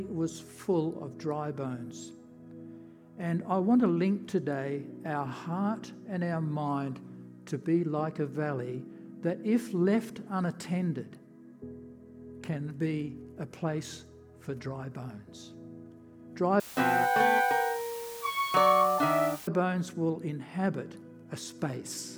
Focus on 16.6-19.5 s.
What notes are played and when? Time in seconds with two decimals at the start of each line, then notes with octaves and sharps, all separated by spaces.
16.77 B2 F3 C4 B4 F#5 G5
17.16 A3 B3
17.51 A#4
18.23 C#6
18.54 F#3 D5
19.00 D#3 D4 E5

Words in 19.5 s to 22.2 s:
bones will inhabit a space,